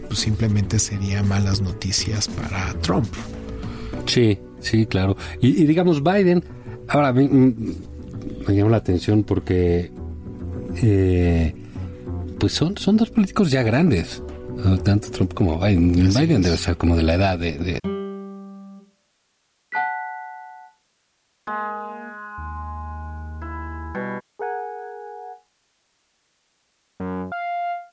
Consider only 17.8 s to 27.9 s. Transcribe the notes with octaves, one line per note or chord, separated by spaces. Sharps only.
G3
F#5 A5 F#6 B6
G#3 A#3
D#2
E4
B2 G3
G#4 A#4 F#5 G#5
F#2
F5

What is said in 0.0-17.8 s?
pues simplemente sería malas noticias para Trump. Sí, sí, claro. Y, y digamos, Biden, ahora me, mm, me llama la atención porque, eh, pues son, son dos políticos ya grandes, tanto Trump como Biden. Así Biden es. debe ser como de la edad de, de-